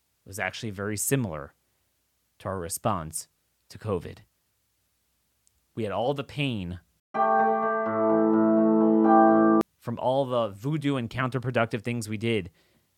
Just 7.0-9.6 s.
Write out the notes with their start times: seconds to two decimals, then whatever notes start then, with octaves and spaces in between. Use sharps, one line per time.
7.14 A3 G4 G5
7.39 A3
7.62 A3
7.86 A2
8.09 E3
8.33 A2
8.57 A3
8.81 E3
9.04 C#4 G4 G5
9.28 A2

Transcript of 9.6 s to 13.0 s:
from all the voodoo and counterproductive things we did